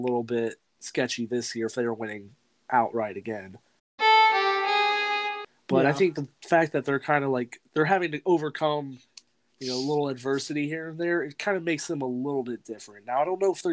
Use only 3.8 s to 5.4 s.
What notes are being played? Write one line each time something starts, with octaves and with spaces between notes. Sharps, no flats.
A4
G4
G#4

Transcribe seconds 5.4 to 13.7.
But I think the fact that they're kind of like they're having to overcome, you know, a little adversity here and there, it kind of makes them a little bit different. Now I don't know if they're